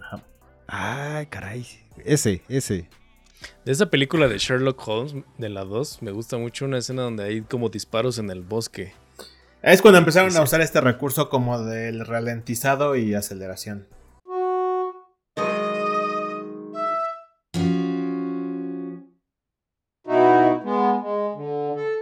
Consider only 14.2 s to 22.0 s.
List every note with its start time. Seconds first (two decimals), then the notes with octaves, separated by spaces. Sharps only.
14.28 F#4
15.37 D#3 F#3 G#3 D#5
16.73 E5
17.54 F3 C#4 F#4
20.07 B2 D#4 E4 F#4
20.64 G#3 B3
21.01 G#3
21.34 D3
21.76 A4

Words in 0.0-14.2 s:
ajá. Ay, caray. Ese, ese. De esa película de Sherlock Holmes, de la 2, me gusta mucho una escena donde hay como disparos en el bosque. Es cuando empezaron Sí. a usar este recurso como del ralentizado y aceleración.